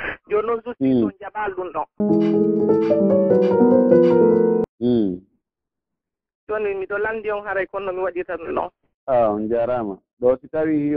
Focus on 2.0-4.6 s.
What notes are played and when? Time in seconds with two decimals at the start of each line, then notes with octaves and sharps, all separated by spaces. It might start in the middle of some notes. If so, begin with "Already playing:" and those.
Already playing: G#3
2.09 E3 G#4
2.33 A3 G#4
2.60 G#4
2.69 E3 A4
2.90 D5
3.00 G3
3.10 C#5
3.30 F#3 B4
3.51 A#4
3.60 B3
3.71 C5
3.91 F3 B4
4.10 A#4
4.21 A3
4.31 A#4